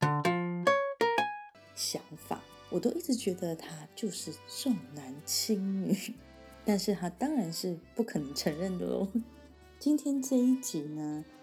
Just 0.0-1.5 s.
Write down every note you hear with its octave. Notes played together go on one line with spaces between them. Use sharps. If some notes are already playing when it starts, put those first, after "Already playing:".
D3
F3
C#5
A#4
G#5